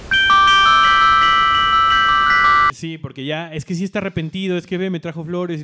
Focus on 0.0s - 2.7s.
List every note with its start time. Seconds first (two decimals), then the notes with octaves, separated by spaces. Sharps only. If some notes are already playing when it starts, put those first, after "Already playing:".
0.11 G6 D7 G7
0.30 D6
0.47 G6 D7 G7
0.66 E6
0.83 G6 B6 F#7
1.01 E6
1.19 G6 B6 F#7
1.37 E6
1.55 G6 B6 F#7
1.73 E6
1.90 G6 B6 F#7
2.09 D6
2.26 F#6 B6
2.44 D6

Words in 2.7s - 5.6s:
Sí, porque ya, es que sí está arrepentido, es que ve, me trajo flores y